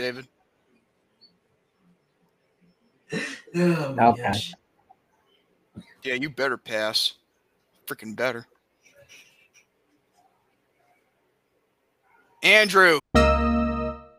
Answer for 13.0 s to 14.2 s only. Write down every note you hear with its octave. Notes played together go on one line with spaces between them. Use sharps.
C#2 A#3 D#5 E6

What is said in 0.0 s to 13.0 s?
David. Oh, my I'll gosh. Yeah, you better pass. Freaking better. Andrew,